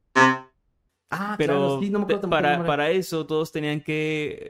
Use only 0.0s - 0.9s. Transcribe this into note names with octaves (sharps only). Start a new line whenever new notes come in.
C3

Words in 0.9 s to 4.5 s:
Ah, pero para, para eso todos tenían que...